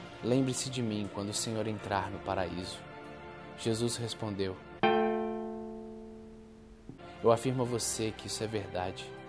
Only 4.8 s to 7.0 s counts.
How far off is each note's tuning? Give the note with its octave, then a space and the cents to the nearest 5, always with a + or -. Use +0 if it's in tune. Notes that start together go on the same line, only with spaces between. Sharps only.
A3 +0 F4 +35 G5 +0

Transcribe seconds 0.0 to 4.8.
lembre-se de mim quando o Senhor entrar no paraíso. Jesus respondeu: